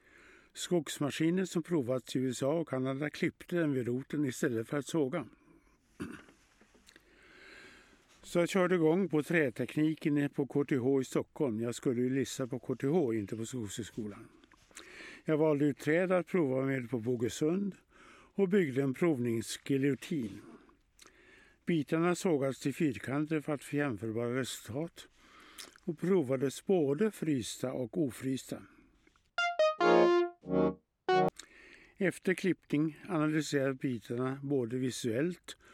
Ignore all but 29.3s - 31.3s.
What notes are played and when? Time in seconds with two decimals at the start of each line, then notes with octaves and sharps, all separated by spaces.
29.38 F5
29.59 D#5
29.80 F3 A#3 D#4 F4 G#4 C#5
30.44 D#2 D#3 F#3 C#4
31.09 D#3 F#3 C#4 F#4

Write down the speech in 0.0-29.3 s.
Skogsmaskiner som provats i USA och Kanada klippte den vid roten istället för att såga. Så jag körde igång på trätekniken på KTH i Stockholm. Jag skulle ju lissa på KTH, inte på Skogshögskolan. Jag valde ut träd att prova med på Bogesund och byggde en provningsgiljotin. Bitarna sågades till fyrkanter för att få jämförbara resultat och provades både frysta och ofrysta.